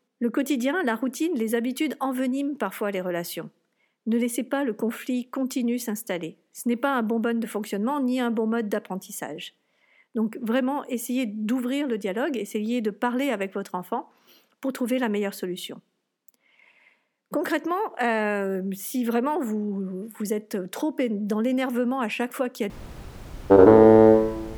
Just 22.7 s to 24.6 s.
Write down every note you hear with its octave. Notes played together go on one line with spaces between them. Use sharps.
G2
F#2
A2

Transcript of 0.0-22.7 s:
Le quotidien, la routine, les habitudes enveniment parfois les relations. Ne laissez pas le conflit continu s'installer. Ce n'est pas un bon mode de fonctionnement ni un bon mode d'apprentissage. Donc vraiment, essayez d'ouvrir le dialogue, essayez de parler avec votre enfant pour trouver la meilleure solution. Concrètement, euh, si vraiment vous, êtes trop dans l'énervement à chaque fois qu'il y a